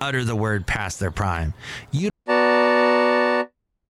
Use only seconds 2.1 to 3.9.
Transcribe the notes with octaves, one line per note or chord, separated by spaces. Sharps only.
B3 F#4 D5 A5 A#5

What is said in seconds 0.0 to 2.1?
utter the word past their prime. You